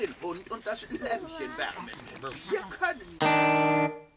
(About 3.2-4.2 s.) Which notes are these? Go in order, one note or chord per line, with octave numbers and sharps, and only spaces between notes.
D#3 D4